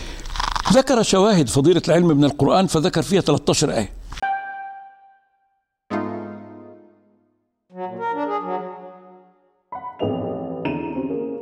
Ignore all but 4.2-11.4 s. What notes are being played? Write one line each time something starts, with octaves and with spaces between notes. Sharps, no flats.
G5
G#2 G#3 A3 B3 D#4 F4
F#3
A#2
A#4
D4
G#4
F#3
F#5 B5
A1 F2 B3 G#4 D#5 F7
E2 D3 E4 A#5 D#7 E7
C4 C#4 F#4 G4
A#3 C#4 G#4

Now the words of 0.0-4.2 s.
ذكر شواهد فضيلة العلم من القرآن فذكر فيها 13 آية.